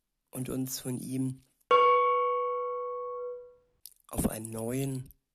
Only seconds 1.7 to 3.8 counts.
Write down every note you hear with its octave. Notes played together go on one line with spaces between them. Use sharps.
B4 C#6